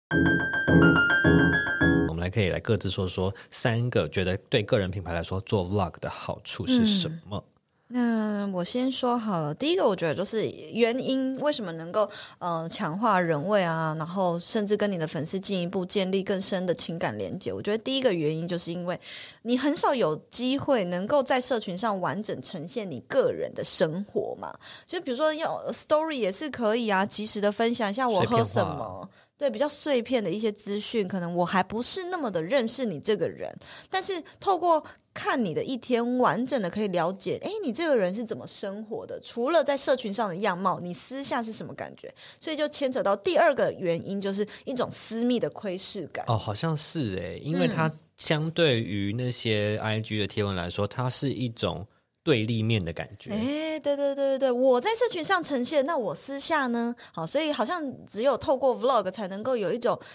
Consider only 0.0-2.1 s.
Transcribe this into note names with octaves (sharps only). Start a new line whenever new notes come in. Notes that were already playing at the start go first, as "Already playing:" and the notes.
F1 E2 C#3 E3 G6
G6
G6
G6
F1 E2 C#3 E3 G6
F6
F6
G6
F1 E2 C#3 E3 G#6
G6
G#6
G6
F1 E2 C#3 E3 G#6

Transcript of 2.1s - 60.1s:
我们来可以来各自说说三个觉得对个人品牌来说做 vlog 的好处是什么？那我先说好了，第一个我觉得就是原因，为什么能够呃强化人味啊，然后甚至跟你的粉丝进一步建立更深的情感连接。我觉得第一个原因就是因为你很少有机会能够在社群上完整呈现你个人的生活嘛，就比如说要 story 也是可以啊，及时的分享一下我喝什么。对比较碎片的一些资讯，可能我还不是那么的认识你这个人，但是透过看你的一天，完整的可以了解，哎，你这个人是怎么生活的？除了在社群上的样貌，你私下是什么感觉？所以就牵扯到第二个原因，就是一种私密的窥视感。哦，好像是诶，因为它相对于那些 IG 的贴文来说，它是一种 对立面的感觉。哎，对对对对对，我在社群上呈现，那我私下呢？好，所以好像只有透过 Vlog 才能够有一种